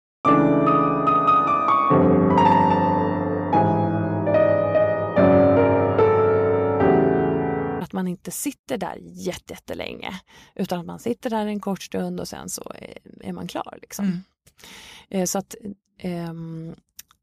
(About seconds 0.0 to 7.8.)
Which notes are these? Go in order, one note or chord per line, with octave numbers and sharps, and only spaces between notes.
C#2 C#3 E3 A3 D4 D6
D#6
D#6
D#6
D6
C#6
G1 F2 D3 G3 C4
B5
A#5
A5
A#5
A5
A1 G#2 E3 G#5
D5
D#5
D#5
G#1 F#2 C#3 F#3 D5
A#4
A4
E2 C#3 F#3 A3 G4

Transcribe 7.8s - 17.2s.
att man inte sitter där jätte- jättelänge utan att man sitter där en kort stund och sen så är, är man klar. Liksom. Mm. Eh, Så att ehm,